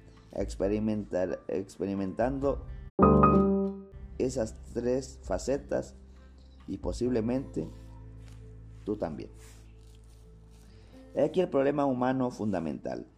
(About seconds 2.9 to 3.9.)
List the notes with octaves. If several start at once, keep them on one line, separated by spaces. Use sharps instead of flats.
D2 D3 G3 D#6
D#6
G3